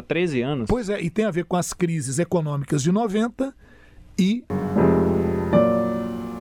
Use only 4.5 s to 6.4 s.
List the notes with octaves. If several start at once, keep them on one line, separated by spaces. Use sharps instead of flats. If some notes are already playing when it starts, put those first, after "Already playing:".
Already playing: G1 F#2 C#3
F1 F2 C3 F3 G#3
A#2 F#3 D5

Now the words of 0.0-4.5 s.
13 anos. Pois é, e tem a ver com as crises econômicas de 90 e